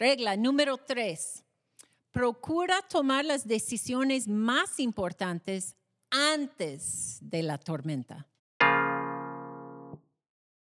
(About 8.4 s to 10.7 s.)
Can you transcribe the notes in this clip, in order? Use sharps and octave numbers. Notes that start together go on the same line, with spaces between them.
C#3 F3 A#3 F4 G#4